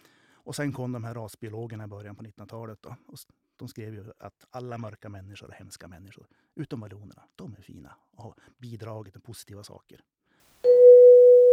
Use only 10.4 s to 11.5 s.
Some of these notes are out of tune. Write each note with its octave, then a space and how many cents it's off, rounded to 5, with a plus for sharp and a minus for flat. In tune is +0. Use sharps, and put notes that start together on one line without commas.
B4 +0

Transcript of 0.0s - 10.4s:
Och sen kom de här rasbiologerna i början på 1900-talet. Då, och de skrev ju att alla mörka människor är hemska människor, utom vallonerna. De är fina och har bidragit med positiva saker.